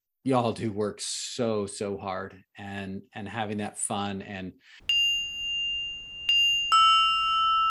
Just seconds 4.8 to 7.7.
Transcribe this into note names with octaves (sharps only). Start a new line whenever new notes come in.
F7
F7
E6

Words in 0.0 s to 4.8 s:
Y'all do work so so hard, and and having that fun and